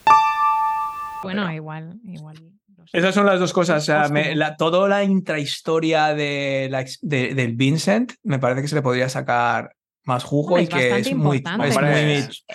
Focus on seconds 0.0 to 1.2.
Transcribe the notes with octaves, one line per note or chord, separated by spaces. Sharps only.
A5 D6